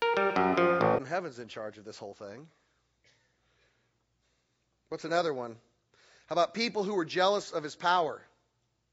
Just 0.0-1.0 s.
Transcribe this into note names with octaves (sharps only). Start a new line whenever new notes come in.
A#4
G3
F#2
F3
A1